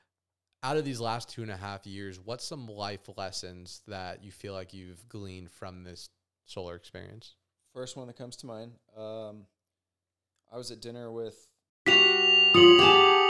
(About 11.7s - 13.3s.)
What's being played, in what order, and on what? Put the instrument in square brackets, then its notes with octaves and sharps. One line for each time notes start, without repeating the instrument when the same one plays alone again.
[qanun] G3 F#4 [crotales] B6 F7
[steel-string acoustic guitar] F4 C#5 [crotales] D#6 C#7 F#7
[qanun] G4 G#4 A5 [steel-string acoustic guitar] F#5 G#5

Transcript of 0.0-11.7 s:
Out of these last two and a half years what's some life lessons that you feel like you've gleaned from this solar experience First one that comes to mind. Um, I was at dinner with